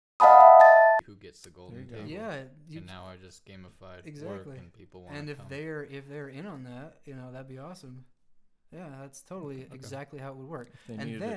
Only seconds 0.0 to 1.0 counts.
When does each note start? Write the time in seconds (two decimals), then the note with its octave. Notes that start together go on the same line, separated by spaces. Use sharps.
0.20 D#5 F5 F#5 A5 B5 D#6
0.40 E5
0.60 A5 A6